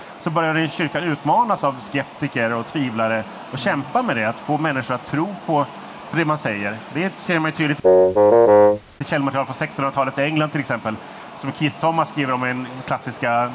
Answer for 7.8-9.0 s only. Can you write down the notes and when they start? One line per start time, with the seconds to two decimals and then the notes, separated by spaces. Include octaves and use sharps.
7.84 F#2
8.16 G#2
8.31 A#2
8.47 G#2